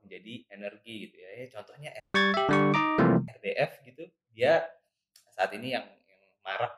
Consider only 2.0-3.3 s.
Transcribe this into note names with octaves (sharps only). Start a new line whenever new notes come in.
G3 C#6 G#6 A6
G4 E5
D3 G3 C#6
D#4 D#5 A#5 D6
C3 E3 F3 G3 A3 A#3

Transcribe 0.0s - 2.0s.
menjadi energi gitu ya. Ya, contohnya